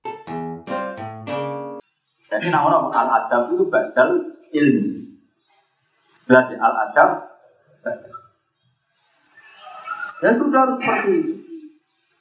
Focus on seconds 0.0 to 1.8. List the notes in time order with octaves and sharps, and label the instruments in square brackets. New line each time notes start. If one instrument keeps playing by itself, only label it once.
[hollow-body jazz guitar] A4
E2
G3 C4 F4 C5
A2
C#3 A#3 D4